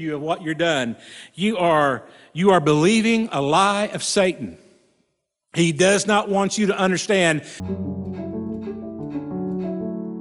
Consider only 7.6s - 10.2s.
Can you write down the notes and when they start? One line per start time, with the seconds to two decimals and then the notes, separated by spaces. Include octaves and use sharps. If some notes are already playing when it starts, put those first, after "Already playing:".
Already playing: F#2
7.68 G3
7.85 C#3
8.02 F#3
8.18 E4
8.33 A3
8.49 A3
8.67 G4
8.82 E4
8.99 D3
9.14 C#4
9.31 F#3
9.47 F#3
9.64 E4
9.80 A3